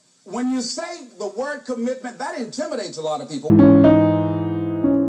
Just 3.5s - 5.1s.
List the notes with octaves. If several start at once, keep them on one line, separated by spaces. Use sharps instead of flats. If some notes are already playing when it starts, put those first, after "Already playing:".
Already playing: G#2 E3
C#4
D#4
C#4